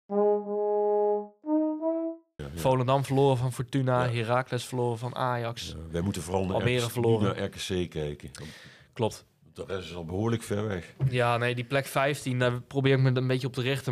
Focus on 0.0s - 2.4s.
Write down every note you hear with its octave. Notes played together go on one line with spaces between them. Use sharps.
G#3
G#3
D#4
E4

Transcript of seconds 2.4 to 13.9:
ja. Volendam verloren van Fortuna, Ja. Heracles verloren van Ajax. Ja, wij moeten vooral naar, Almere RKC, verloren. naar RKC kijken. Klopt. De rest is al behoorlijk ver weg. Ja, nee, die plek 15, daar probeer ik me een beetje op te richten.